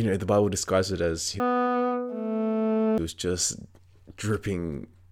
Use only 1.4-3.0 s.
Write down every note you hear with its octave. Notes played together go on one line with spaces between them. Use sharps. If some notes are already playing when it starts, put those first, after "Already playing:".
Already playing: B3
A3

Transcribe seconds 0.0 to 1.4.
know, the Bible describes it as he